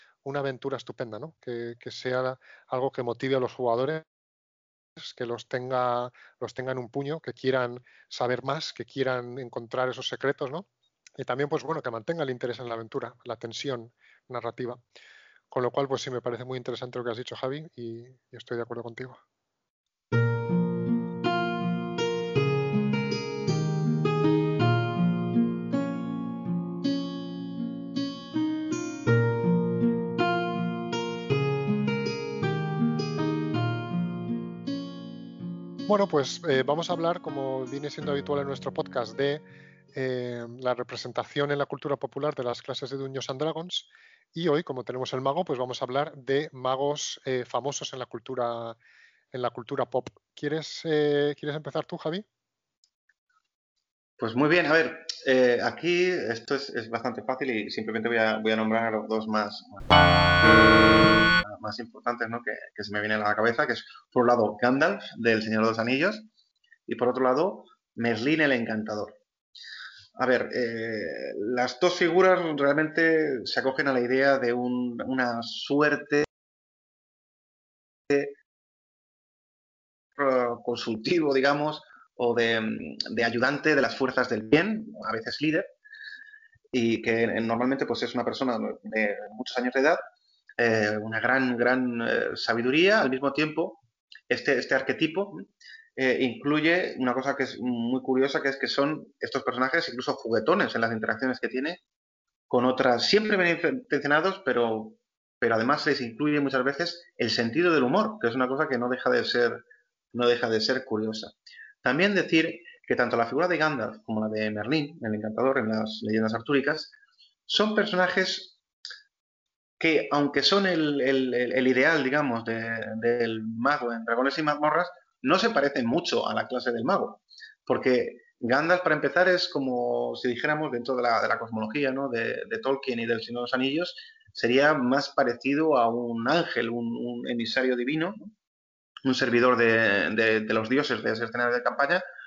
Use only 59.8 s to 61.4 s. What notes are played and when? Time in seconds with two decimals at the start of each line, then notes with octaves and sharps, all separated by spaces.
59.91 F2 D3 F3 F#5 C#6 F#6
60.44 A2 D#3